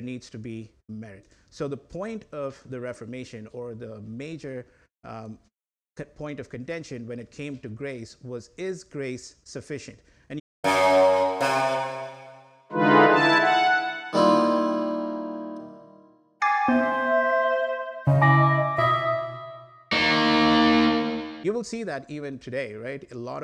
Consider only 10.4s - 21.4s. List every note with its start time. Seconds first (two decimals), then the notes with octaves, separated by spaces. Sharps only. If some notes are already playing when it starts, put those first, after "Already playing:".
10.64 F#2
11.41 C3
12.72 D3 E3 G#3 D#4 F4 B4
13.10 E4 A5
13.41 F#5
14.13 D#3 G3 A#3 E4 F4
16.42 G5 G#5 D6 A6 C7
16.68 B3 C5 E5
18.07 C#3 D#5
18.22 E4 G#5 D6 A#6
18.78 B2 E5 D#6
19.92 A#3 D#4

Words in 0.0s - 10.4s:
needs to be merit. So the point of the Reformation, or the major um, point of contention when it came to grace was is grace sufficient? And